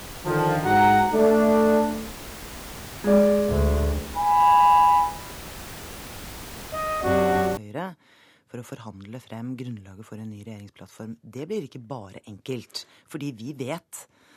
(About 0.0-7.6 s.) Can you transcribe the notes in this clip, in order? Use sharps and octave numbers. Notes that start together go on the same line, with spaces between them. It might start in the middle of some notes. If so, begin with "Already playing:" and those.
D3 D#3 F3
G#2 F#4 F#5 A#5
A3 D4
G#3 D5
D2
G#5 B5
D#5
F#2 C3 D4 F#4